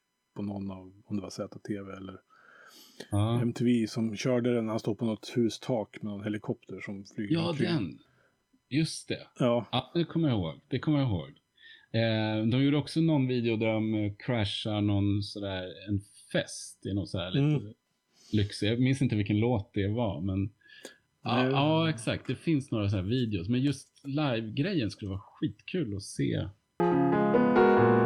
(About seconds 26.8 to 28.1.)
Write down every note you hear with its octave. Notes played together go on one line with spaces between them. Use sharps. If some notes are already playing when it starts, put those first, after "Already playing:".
Already playing: F3 G#4
C#3
G#3
B3
G#3 F#4 A#4
A#2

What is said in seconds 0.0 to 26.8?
på någon av, om det var ZTV eller Ja, MTV som körde den när han stod på något hustak med någon helikopter som flyger ja omkring. den. Just det. Ja, Ja, det kommer jag ihåg. Det kommer jag ihåg. Eh, de gjorde också någon video där de eh, crashar någon sådär, en fest i någon sådär lite Mm. lyxig. Jag minns inte vilken låt det var, men ja, ja exakt. Det finns några sådana videos. Men just live-grejen skulle vara skitkul att se